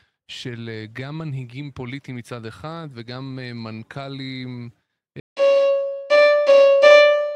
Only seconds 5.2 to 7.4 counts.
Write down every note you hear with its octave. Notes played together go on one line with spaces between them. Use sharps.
C#5
D5
C#5
D5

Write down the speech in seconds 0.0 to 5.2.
של גם מנהיגים פוליטיים מצד אחד, וגם מנכ"לים